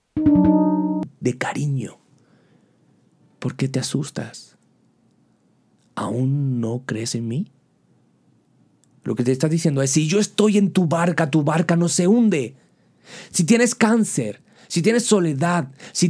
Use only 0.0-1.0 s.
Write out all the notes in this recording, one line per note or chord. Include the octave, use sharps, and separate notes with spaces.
D#4
D4
F#3
D#4